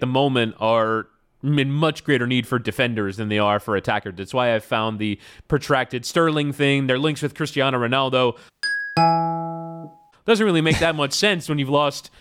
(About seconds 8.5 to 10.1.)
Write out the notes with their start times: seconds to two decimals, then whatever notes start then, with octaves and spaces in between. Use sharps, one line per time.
8.63 G#6
8.97 E3 G#5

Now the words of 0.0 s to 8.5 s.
the moment are in much greater need for defenders than they are for attackers. That's why I found the protracted Sterling thing, their links with Cristiano Ronaldo,